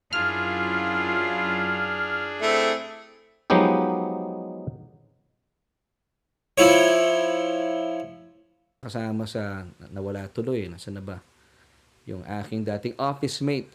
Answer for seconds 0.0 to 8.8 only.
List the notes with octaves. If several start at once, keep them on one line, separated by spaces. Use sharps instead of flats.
F#2 D4 E4 F4 G#4 F6
A3 C4 E4
F3 F#3 G#3 B3 D#4 G4
F3 E4 C#5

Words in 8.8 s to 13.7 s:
kasama sa nawala tuloy, nasa na ba? Yung aking dating office mate